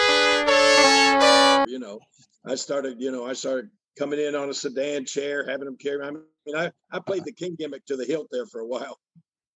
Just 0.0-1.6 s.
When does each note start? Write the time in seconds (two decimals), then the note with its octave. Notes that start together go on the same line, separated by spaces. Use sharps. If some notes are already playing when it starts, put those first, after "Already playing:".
Already playing: G#4 B4
0.08 D4
0.46 A4 C#5
0.77 D4
0.84 C#4
1.20 B4 D5